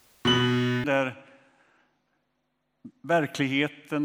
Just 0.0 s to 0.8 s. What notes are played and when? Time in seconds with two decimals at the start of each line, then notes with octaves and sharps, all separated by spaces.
0.25 B2 F#7